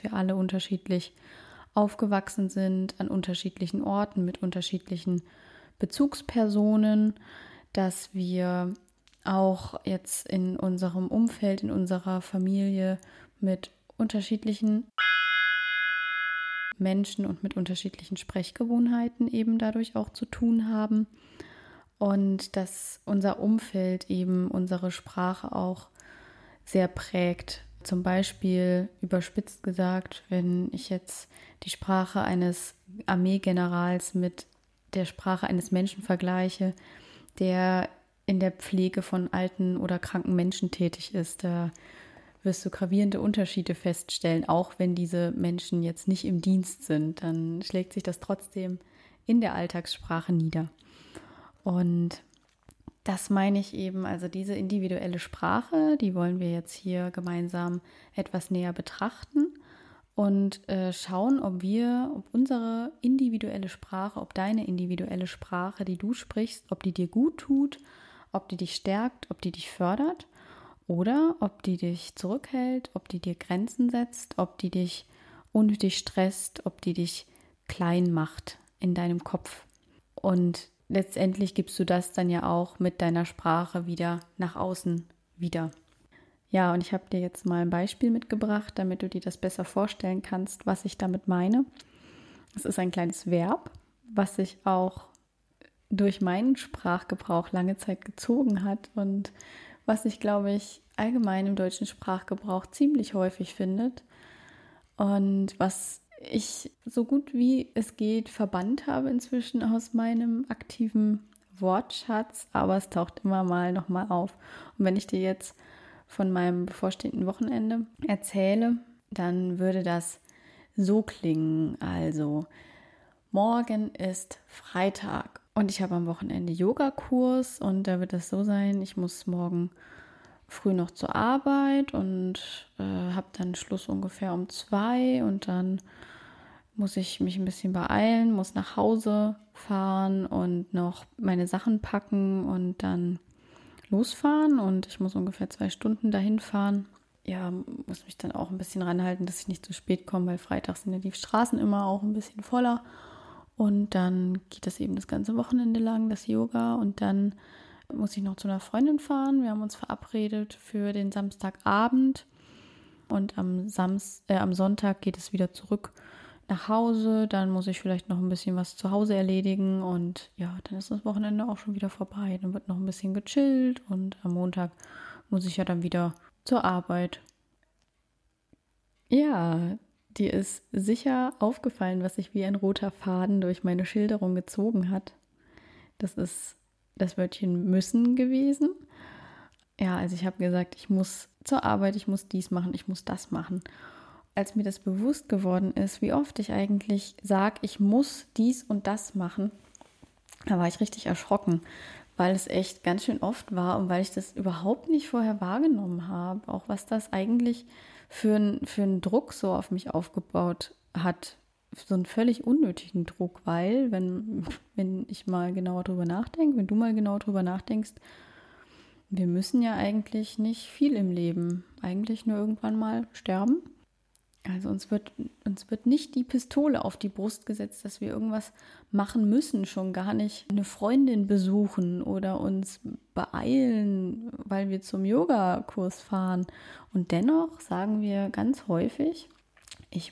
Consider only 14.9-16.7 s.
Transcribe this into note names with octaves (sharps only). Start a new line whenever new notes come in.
E6 F#6 G#6 C7 D#7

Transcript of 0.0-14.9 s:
wir alle unterschiedlich aufgewachsen sind an unterschiedlichen Orten mit unterschiedlichen Bezugspersonen, dass wir auch jetzt in unserem Umfeld, in unserer Familie mit unterschiedlichen